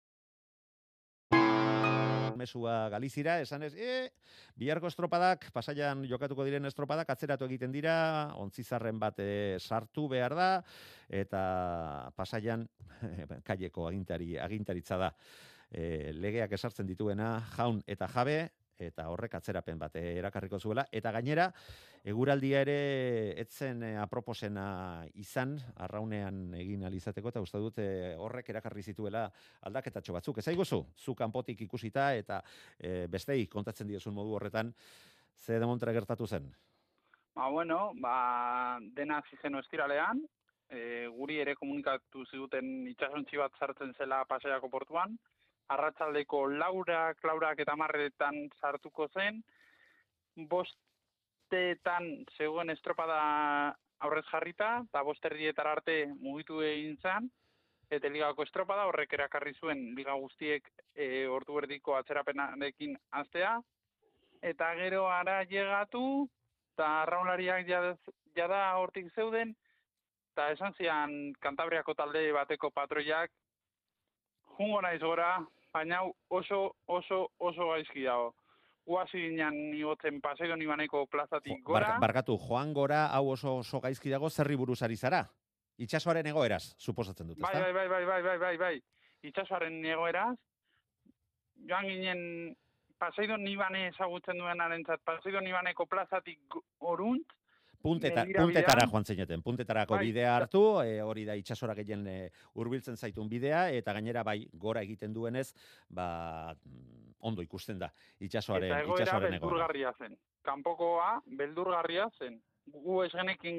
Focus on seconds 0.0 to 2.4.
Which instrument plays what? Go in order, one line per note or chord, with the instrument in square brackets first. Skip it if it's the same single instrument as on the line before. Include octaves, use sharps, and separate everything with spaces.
[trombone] A2 [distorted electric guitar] C3 [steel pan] E4 G#5 C6
[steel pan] D#6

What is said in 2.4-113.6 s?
mesua galizira, esan ez, e, biharko estropadak, pasaian jokatuko diren estropadak, atzeratu egiten dira, ontzizarren bat e, sartu behar da, eta pasaian, kaieko agintari, agintaritza da, e, legeak esartzen dituena, jaun eta jabe, eta horrek atzerapen bat erakarriko zuela. Eta gainera eguraldia ere etzen eh, aproposena izan arraunean egin alizateko eta uste dut eh, horrek erakarri zituela aldaketatxo batzuk. Ez aiguzu zu kanpotik ikusita eta e, bestei kontatzen diozun modu horretan ze demontra gertatu zen? Ba bueno ba dena oxigeno estiralean e, guri ere komunikatu ziguten itsasontzi bat sartzen zela pasaiako portuan arratsaldeko laura, klaurak eta marretan sartuko zen, bostetan zegoen estropada aurrez jarrita, eta bosterrietar arte mugitu egin zen, eta ligako estropada horrek erakarri zuen liga guztiek e, ordu berdiko atzerapenarekin aztea, eta gero ara llegatu, eta arraunlariak jada hortik zeuden, eta esan zian kantabriako talde bateko patroiak, jungo naiz gora, baina oso, oso, oso gaizki dago. Guazi ginen nioten paseo nibaneko plazatik gora. Bar, barkatu, joan gora, hau oso, oso gaizki dago, zerri buruz ari zara? Itxasoaren egoeraz, suposatzen dut, ezta? Bai, bai, bai, bai, bai, bai, bai. Itxasoaren egoeraz, joan ginen Paseido Nibane ezagutzen duenaren zat, Paseido Nibaneko plazatik orunt, Punteta, puntetara joan zineten, puntetarako Bai. bidea hartu, e, hori da itxasora gehien e, hurbiltzen zaitun bidea, eta gainera bai gora egiten duenez, ba, mm, ondo ikusten da itxasoaren, eta egoera itxasoaren egoera. beldurgarria zen. Kanpokoa beldurgarria zen. Gu ez genekin